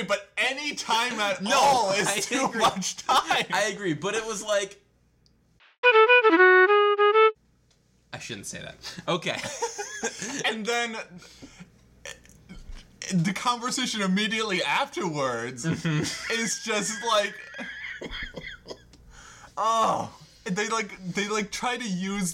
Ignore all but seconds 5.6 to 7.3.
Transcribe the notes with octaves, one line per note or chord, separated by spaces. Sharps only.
B4
A4
B4
A4
E4
F#4
G#4
G#4
A4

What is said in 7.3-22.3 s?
I shouldn't say that. Okay. and then the conversation immediately afterwards is just like oh they like they like try to use